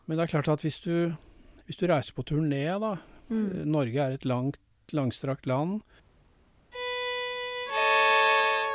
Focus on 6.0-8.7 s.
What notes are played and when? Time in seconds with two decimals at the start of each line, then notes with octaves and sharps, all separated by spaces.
6.75 B4
7.72 A4 C#5 D#5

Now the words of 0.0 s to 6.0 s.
Men det er klart at hvis du, hvis du reiser på turné, da Mm. Norge er et langt, langstrakt land.